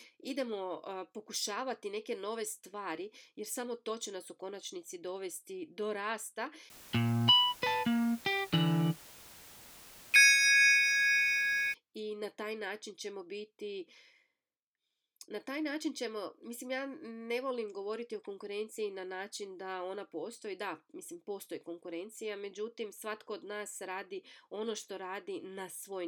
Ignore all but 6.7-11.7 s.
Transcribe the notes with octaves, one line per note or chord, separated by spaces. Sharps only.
A#2
B5
B4 A5
A#3
G4
D3 E3
G#6 C#7 D#7